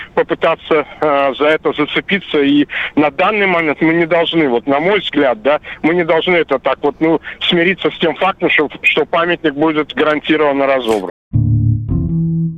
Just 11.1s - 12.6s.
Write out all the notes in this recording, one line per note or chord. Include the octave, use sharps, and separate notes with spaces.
D#1 A2 D3 A#3
F1 B1 E3 C4
E3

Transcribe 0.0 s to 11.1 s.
попытаться э, за это зацепиться. И на данный момент мы не должны, вот на мой взгляд, да, мы не должны это так вот, ну, смириться с тем фактом, что, что памятник будет гарантированно разобран.